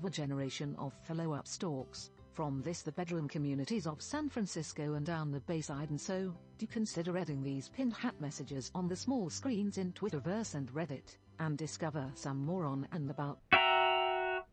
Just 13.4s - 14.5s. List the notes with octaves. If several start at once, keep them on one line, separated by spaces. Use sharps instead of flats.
F#4 E5 G5 A#5